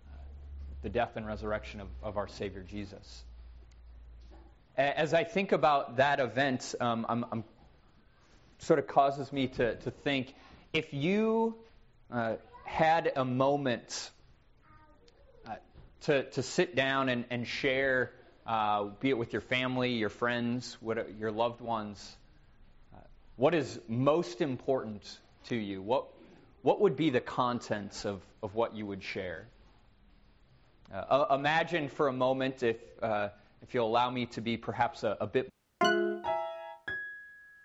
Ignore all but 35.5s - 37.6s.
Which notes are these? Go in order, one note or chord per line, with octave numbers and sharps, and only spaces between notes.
G#3 F4 E5 F#6
E5 G#5 A#5
G#6